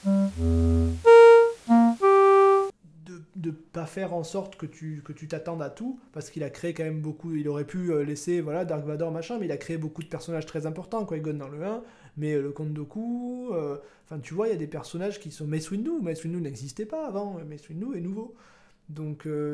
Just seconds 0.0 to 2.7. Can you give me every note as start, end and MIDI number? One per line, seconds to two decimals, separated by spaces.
0.05 0.26 55
0.31 0.98 40
1.06 1.49 70
1.69 1.89 58
2.02 2.68 67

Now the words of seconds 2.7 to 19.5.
de, de pas faire en sorte que tu que tu t'attendes à tout, parce qu'il a créé quand même beaucoup, il aurait pu euh, laisser, voilà, Dark Vador, machin, mais il a créé beaucoup de personnages très importants, Qui-Gon dans le 1, mais euh, le Comte Dooku, euh, enfin, tu vois, il y a des personnages qui sont... Mace Windu, Mace Windu n'existait pas avant, Mace Windu est nouveau. Donc